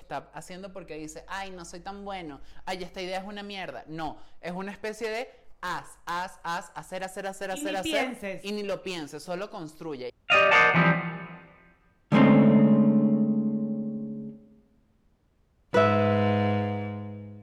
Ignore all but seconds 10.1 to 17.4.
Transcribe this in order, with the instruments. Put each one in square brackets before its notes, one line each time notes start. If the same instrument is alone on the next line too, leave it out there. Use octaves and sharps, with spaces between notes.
[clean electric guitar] G4 D5 D#5 F5
A#4 C5 D5 D#5 F#5 A5
E3 F3 G3 C4
[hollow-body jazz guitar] D3 G#3 A3 C4 C#4
[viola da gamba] G#2 [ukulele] B4 E5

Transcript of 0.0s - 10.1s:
está haciendo porque dice, ay, no soy tan bueno, ay, esta idea es una mierda. No, es una especie de haz, haz, haz, hacer, hacer, hacer, Y hacer, ni hacer. pienses. Y ni lo pienses, solo construye.